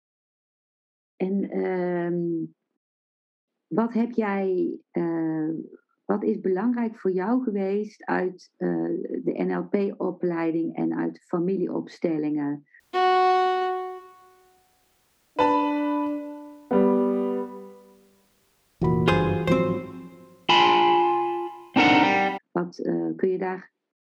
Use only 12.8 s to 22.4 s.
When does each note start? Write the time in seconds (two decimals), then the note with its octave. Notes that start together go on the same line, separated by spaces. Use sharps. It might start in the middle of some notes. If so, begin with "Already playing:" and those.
12.94 F#4
15.39 D4 B4 A5 B5
16.71 G3 B3
18.82 F1 A#2 E3 F#4 B5
19.08 F#1 G2 F4 G#4 C5
19.47 G#2 F3 F#3 C4 C5
20.49 F4 G#5 A5 B5 C6
21.76 C4 D4 D#4 A#4 F#5
22.03 G3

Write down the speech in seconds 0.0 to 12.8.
En uh, wat heb jij, uh, wat is belangrijk voor jou geweest uit uh, de NLP-opleiding en uit familieopstellingen?